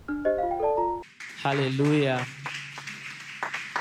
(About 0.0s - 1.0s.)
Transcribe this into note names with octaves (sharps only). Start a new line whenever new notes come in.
D4 F6
G4 C5 D#5
F4 F5
G5
A4 D5 A5
F4 A#5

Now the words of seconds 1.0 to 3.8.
Aleluia.